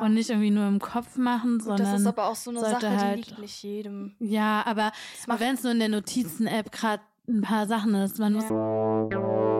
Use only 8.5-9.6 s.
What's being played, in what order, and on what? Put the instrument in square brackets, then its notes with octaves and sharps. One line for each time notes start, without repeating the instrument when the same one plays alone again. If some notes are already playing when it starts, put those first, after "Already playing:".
Already playing: [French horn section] A2 [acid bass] A3
[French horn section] A2 [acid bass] G3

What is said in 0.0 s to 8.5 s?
und nicht irgendwie nur im Kopf machen, Gut, sondern das ist aber auch so eine Sache, halt- die liegt nicht jedem. ja, aber wenn es nur in der Notizen-App gerade ein paar Sachen ist, man muss Ja.